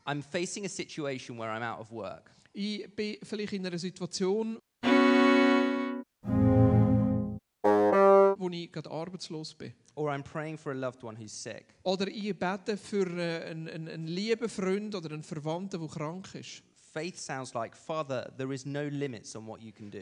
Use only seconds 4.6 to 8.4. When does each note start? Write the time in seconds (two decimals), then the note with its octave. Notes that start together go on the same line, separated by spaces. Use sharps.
4.83 B3 C#4 F#4
6.26 A1 F2 A#2 G#3 C4
7.65 G#2
7.93 G3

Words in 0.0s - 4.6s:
I'm facing a situation where I'm out of work, Ich bin vielleicht in einer Situation,